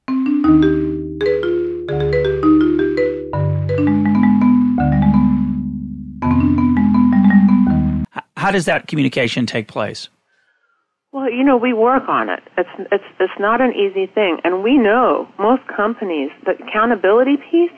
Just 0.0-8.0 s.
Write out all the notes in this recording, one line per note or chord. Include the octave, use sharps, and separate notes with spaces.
C4
D4
D#2 D#3 D#4
G4
G#4
B4
F4
D2 D3 G#4
G#4
B4
G4
D#4
F4
G4
B4
G2 D3
B4
D4
G#3
G#3
B3
G#3
B3
D2 D3
G3
G#3
B3
F2 C3 D#3 B3
C4
D4
B3
G#3
B3
G3
G#3
G3
B3
D#2 D#3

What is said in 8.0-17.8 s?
how does that communication take place well, you know, we work on it. It's it's it's not an easy thing, and we know most companies the accountability piece